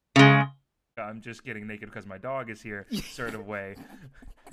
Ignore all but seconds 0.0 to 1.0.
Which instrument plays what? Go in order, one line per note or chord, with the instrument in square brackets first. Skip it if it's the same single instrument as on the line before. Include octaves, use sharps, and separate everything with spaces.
[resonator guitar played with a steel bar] C#3 G#3